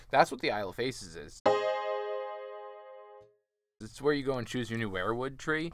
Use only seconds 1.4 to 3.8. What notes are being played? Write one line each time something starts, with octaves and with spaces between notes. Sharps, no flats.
G#4 C5 D#5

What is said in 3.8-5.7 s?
It's where you go and choose your new weirwood tree.